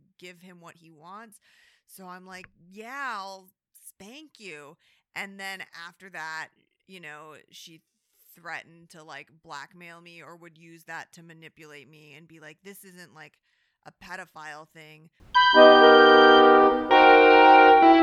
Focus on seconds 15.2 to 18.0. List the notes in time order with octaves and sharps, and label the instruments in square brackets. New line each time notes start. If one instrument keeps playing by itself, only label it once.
[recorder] B5 [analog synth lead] G6
[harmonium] B3 D#4 G4 [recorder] D#5
[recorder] A#4
[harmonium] D#4 F#4 C5 [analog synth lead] A#4 [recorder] G5
[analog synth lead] E4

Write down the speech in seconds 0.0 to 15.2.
give him what he wants. So I'm like, yeah, I'll spank you. And then after that, you know, she threatened to like blackmail me or would use that to manipulate me and be like, this isn't like a pedophile thing.